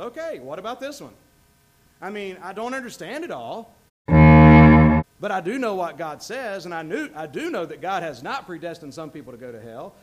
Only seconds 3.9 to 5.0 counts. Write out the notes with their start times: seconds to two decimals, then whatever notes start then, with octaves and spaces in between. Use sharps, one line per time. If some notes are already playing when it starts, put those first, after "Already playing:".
4.11 D#2